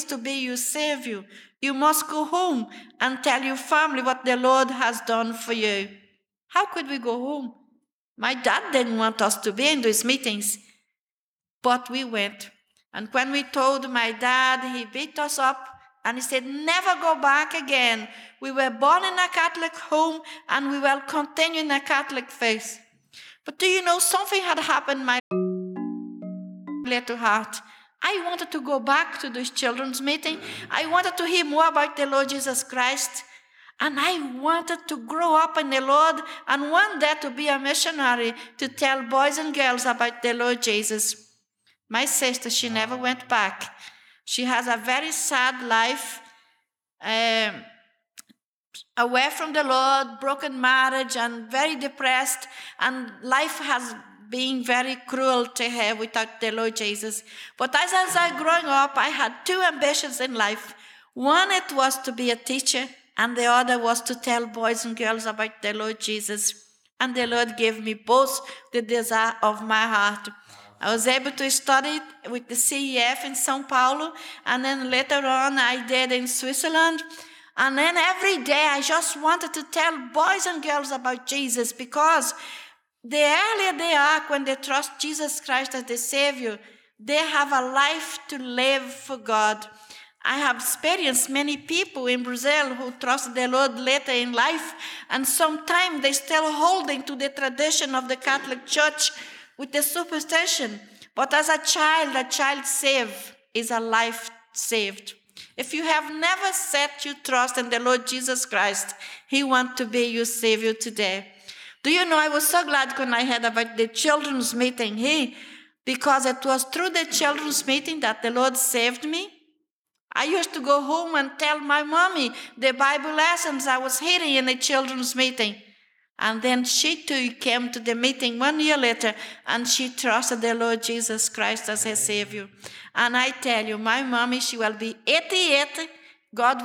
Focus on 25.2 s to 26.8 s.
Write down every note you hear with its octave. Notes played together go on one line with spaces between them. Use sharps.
F#3 F#4
A#3 D4
F#3
D4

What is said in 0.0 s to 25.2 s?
to be your Savior, you must go home and tell your family what the Lord has done for you. How could we go home? My dad didn't want us to be in those meetings. But we went. And when we told my dad, he beat us up and he said, Never go back again. We were born in a Catholic home and we will continue in a Catholic faith. But do you know something had happened my